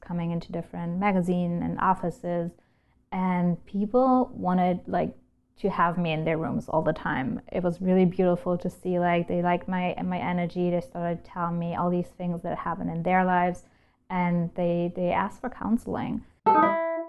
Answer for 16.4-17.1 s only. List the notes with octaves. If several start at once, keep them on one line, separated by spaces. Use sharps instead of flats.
A4
D#4
E4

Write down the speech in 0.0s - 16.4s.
coming into different magazine and offices and people wanted like to have me in their rooms all the time. It was really beautiful to see like they liked my my energy. They started telling me all these things that happened in their lives and they they asked for counseling.